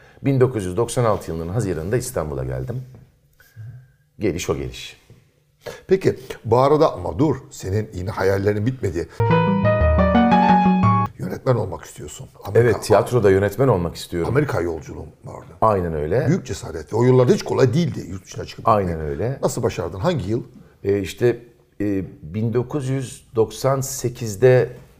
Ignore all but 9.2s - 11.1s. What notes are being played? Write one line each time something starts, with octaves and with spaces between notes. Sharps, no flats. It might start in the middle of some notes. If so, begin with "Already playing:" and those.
Already playing: A2 A#4
E3 B4
G3
A2 D#5
D#2 D#5
F#3 D5
A#3 F#5
F#3 G#5
A5
F#3 G#5
F#3
A2 C#6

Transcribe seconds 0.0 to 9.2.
1996 yılının Haziran'ında İstanbul'a geldim. Geliş o geliş. Peki bu arada ama dur senin yine hayallerin bitmedi.